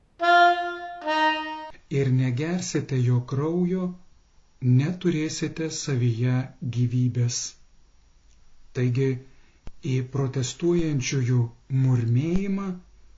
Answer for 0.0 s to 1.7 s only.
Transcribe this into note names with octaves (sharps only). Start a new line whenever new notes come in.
F4
D#4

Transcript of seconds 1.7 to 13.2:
ir negersite jo kraujo, neturėsite savyje gyvybės. Taigi, į protestuojančiųjų murmėjimą